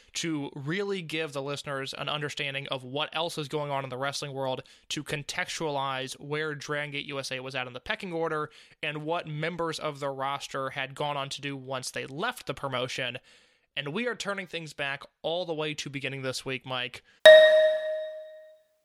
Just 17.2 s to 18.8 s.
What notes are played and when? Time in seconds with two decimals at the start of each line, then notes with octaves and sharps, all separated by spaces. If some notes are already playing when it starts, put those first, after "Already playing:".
17.25 D#5 A#6